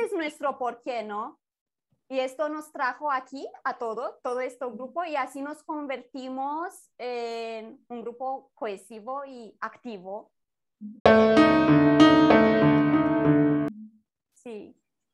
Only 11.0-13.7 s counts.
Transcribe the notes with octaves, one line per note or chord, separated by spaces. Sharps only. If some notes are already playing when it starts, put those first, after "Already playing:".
A3
D#4
D3
D#4
A3
D3
D#4
D3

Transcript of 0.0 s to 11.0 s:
es nuestro porqué, ¿no? Y esto nos trajo aquí a todo, todo este grupo, y así nos convertimos en un grupo cohesivo y activo.